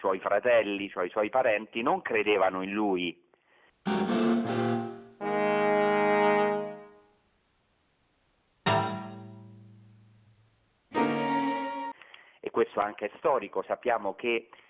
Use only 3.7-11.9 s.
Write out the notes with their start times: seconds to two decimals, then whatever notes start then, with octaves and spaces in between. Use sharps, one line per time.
3.87 F#2 G3 G#3 F#4 G5 A#5
4.08 A3 A#3 F4 A4 C5 E5
4.45 A#2 F4 G4
5.22 D#3 G#3 A#3 D#4
8.66 A2 G3 A#5
10.95 D3 A#3 C#4 D#4 A#4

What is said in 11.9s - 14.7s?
E questo anche è storico, sappiamo che